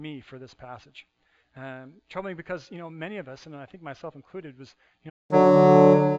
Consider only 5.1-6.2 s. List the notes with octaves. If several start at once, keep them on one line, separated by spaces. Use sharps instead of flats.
D3 F#3